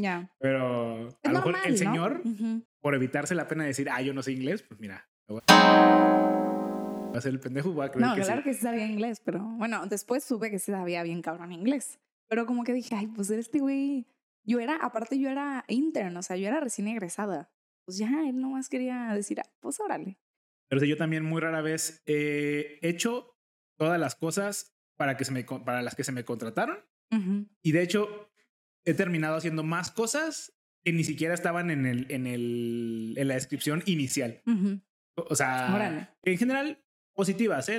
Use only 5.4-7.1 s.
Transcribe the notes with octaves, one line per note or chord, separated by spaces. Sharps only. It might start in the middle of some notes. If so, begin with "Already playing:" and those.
F#3 G#3 B3 C4 D#4